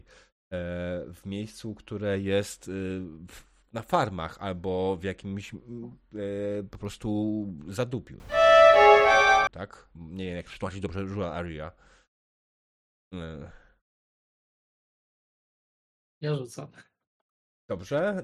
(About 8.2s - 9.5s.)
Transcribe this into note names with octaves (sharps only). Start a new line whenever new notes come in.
D5 E5
G#4 C#5
G5 D6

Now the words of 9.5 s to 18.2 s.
tak? Nie wiem, jak przetłumaczyć dobrze rural area. E, Ja rzucam. Dobrze.